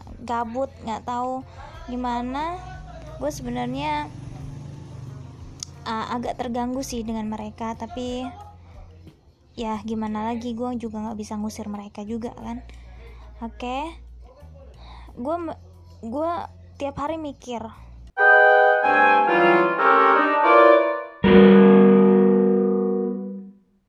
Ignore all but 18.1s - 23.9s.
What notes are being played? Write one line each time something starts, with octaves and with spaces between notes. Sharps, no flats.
G#4 B4 D#5 F#5 G5
G2 A3 C4 G5 G#5
E3 F#3 G3 C#4 F4
A3 C4 C#4 G4 A4 A#4
D4 D#4
E4 F4 A#4 B4 C#5 D5
G3 B3 F#4 A#4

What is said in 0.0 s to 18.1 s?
gabut nggak tahu gimana. Gue sebenarnya uh, agak terganggu sih dengan mereka. Tapi ya gimana lagi gue juga nggak bisa ngusir mereka juga kan. Oke. Okay? gue gue tiap hari mikir